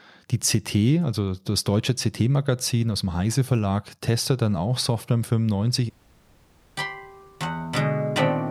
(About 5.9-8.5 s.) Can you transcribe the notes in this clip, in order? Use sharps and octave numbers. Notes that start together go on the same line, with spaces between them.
G4 B5 C6
E2 F#5
B2 D3 G#3
A#2 D#3 A3 B3 C4 D4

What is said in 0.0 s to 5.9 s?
Die CT, also das deutsche CT-Magazin aus dem Heise Verlag, testet dann auch Softram 95